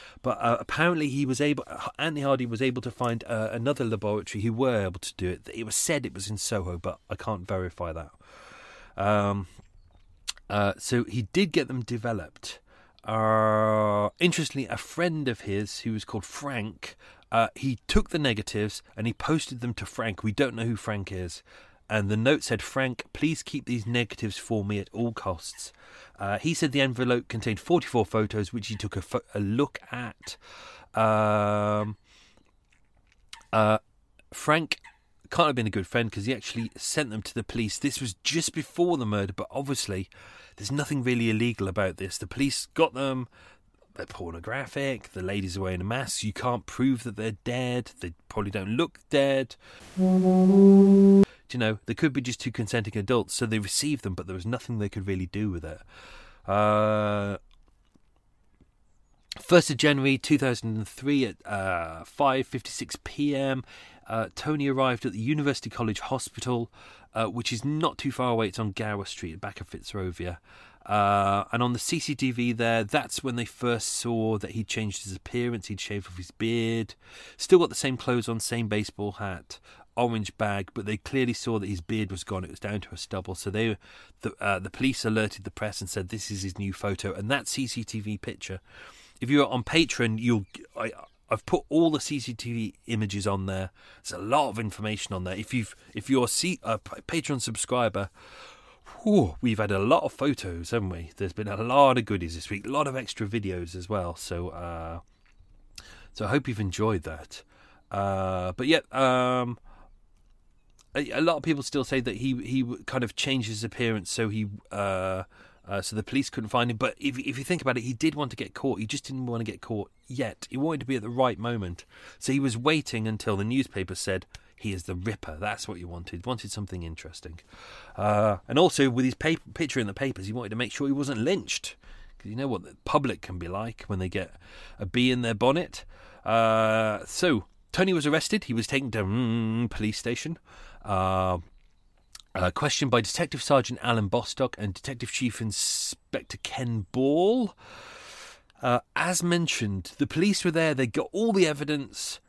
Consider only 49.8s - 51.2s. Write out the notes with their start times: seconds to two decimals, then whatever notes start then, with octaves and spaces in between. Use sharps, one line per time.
49.96 F#3
50.21 F#3
50.47 G3
50.85 G3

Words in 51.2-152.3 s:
Do you know, they could be just two consenting adults. So they received them, but there was nothing they could really do with it. Uh, 1st of January 2003 at uh, 5:56 p.m. Uh, Tony arrived at the University College Hospital, uh, which is not too far away. It's on Gower Street, back of Fitzrovia. Uh, and on the CCTV there, that's when they first saw that he'd changed his appearance. He'd shaved off his beard, still got the same clothes on, same baseball hat, orange bag, but they clearly saw that his beard was gone. It was down to a stubble. So they, the, uh, the police alerted the press and said, "This is his new photo." And that CCTV picture, if you're on Patreon, you'll I, I've put all the CCTV images on there. There's a lot of information on there. If you've if you're a C, a Patreon subscriber, whew, we've had a lot of photos, haven't we? There's been a lot of goodies this week, a lot of extra videos as well. So uh, so I hope you've enjoyed that. Uh, but yeah, um, a, a lot of people still say that he he kind of changed his appearance so he. Uh, uh, so the police couldn't find him. But if if you think about it, he did want to get caught. He just didn't want to get caught yet. He wanted to be at the right moment. So he was waiting until the newspaper said he is the Ripper. That's what he wanted. Wanted something interesting. Uh, and also with his paper, picture in the papers, he wanted to make sure he wasn't lynched. Because you know what the public can be like when they get a bee in their bonnet. Uh, so Tony was arrested. He was taken to mm, police station. Uh, questioned by Detective Sergeant Alan Bostock and Detective Chief Inspector Ken Ball. Uh, as mentioned, the police were there. They got all the evidence.